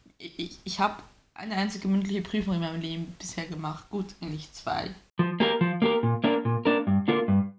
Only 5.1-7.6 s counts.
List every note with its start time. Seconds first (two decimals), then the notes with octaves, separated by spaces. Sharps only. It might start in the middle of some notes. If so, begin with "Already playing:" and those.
5.19 F3
5.40 A#3 G4 A#4
5.61 F3
5.82 A#3 G4 A#4
6.03 A#2
6.24 A#3 D4 A#4
6.45 A#2
6.65 A#3 D4 A#4
6.87 G2
7.08 D3 A#3 F4 A#4
7.28 G2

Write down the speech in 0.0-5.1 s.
ich, ich habe eine einzige mündliche Prüfung in meinem Leben bisher gemacht. Gut, eigentlich zwei,